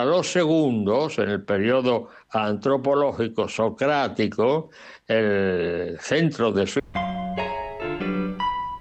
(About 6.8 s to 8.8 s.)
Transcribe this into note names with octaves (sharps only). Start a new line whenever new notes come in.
F#2 F5 C6
G#4 C#5 E5 G#5 A#5
D3 F4 A4
F#3 G3 D4 B4
B5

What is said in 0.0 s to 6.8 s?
los segundos, en el periodo antropológico socrático, el centro de su